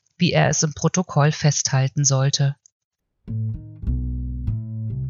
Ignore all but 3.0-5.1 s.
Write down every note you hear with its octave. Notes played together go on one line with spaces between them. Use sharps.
A2
D#3
B1 G#2
A2
C2